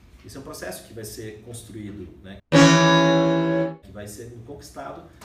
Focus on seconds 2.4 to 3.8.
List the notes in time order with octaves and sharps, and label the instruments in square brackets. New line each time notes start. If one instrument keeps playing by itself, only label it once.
[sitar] D#2 E3 C#4